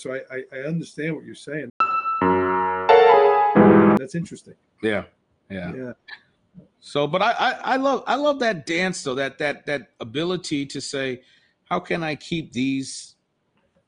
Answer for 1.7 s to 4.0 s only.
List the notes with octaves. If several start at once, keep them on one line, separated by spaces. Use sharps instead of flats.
E6
F#2
A4 A#4 C#5 F5 F#5 A5
G#4 G#5 B5
B1 G#2 B2 E3 G3 G#3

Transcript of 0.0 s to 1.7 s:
So I I, I understand what you're saying.